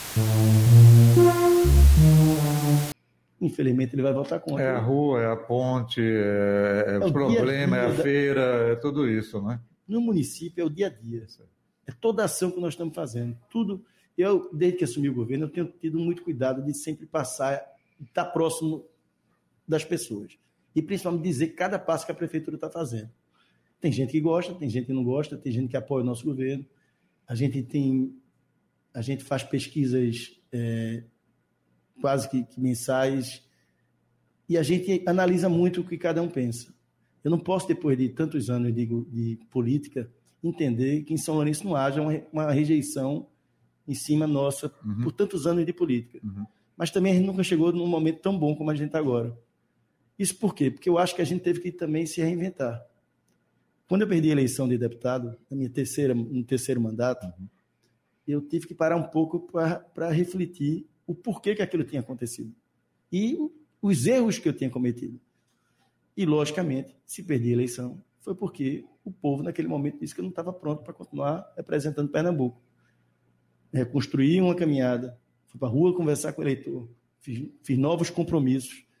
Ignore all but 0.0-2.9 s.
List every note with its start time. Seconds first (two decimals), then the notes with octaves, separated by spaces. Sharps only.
0.16 A2
0.66 A#2
1.17 F4
1.64 C#2
1.97 D#3
2.36 D3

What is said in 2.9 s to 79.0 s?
infelizmente ele vai votar contra. É a rua, é a ponte, é, é, é o problema, é a feira, é tudo isso, né? No município é o dia a dia. É toda a ação que nós estamos fazendo. Tudo. Eu, desde que assumi o governo, eu tenho tido muito cuidado de sempre passar, estar próximo das pessoas. E principalmente dizer cada passo que a prefeitura está fazendo. Tem gente que gosta, tem gente que não gosta, tem gente que apoia o nosso governo. A gente tem. A gente faz pesquisas é, quase que, que mensais e a gente analisa muito o que cada um pensa. Eu não posso, depois de tantos anos de, de política, entender que em São Lourenço não haja uma, uma rejeição em cima nossa uhum. por tantos anos de política. Uhum. Mas também a gente nunca chegou num momento tão bom como a gente está agora. Isso por quê? Porque eu acho que a gente teve que também se reinventar. Quando eu perdi a eleição de deputado, na minha terceira, no terceiro mandato, uhum. Eu tive que parar um pouco para refletir o porquê que aquilo tinha acontecido e os erros que eu tinha cometido. E, logicamente, se perdi a eleição, foi porque o povo, naquele momento, disse que eu não estava pronto para continuar representando Pernambuco. Reconstruí uma caminhada, fui para a rua conversar com o eleitor, fiz, fiz novos compromissos